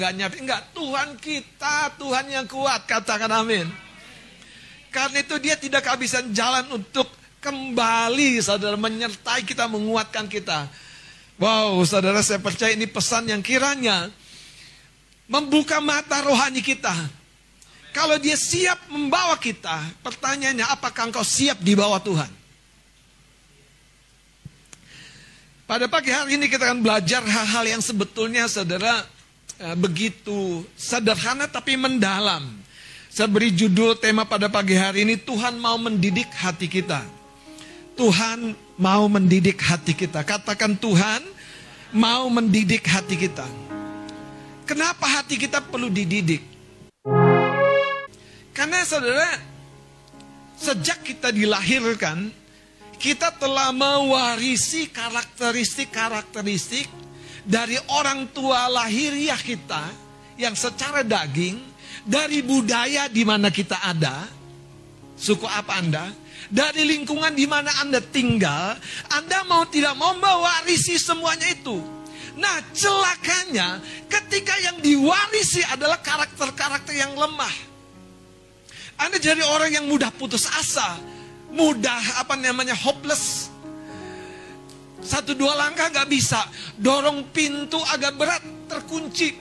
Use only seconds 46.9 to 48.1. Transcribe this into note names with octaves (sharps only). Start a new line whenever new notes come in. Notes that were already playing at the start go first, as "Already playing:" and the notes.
C3 F3 G#4
C#5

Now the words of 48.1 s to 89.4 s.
Karena saudara, sejak kita dilahirkan, kita telah mewarisi karakteristik-karakteristik dari orang tua lahiriah kita yang secara daging dari budaya di mana kita ada, suku apa Anda, dari lingkungan di mana Anda tinggal, Anda mau tidak mau mewarisi semuanya itu. Nah, celakanya ketika yang diwarisi adalah karakter-karakter yang lemah. Anda jadi orang yang mudah putus asa, mudah apa namanya hopeless. Satu dua langkah gak bisa, dorong pintu agak berat, terkunci,